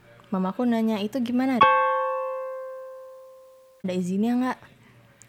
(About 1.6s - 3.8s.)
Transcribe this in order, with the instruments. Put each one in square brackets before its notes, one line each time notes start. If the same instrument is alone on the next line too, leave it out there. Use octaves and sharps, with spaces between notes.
[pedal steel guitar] C5 A5 C#6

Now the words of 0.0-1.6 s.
Mamaku nanya itu gimana?